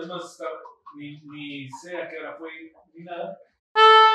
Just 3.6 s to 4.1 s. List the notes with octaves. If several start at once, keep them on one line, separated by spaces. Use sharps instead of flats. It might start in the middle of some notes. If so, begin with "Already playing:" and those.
A4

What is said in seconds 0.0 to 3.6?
Es más, ni, ni sé a qué hora fue ni nada,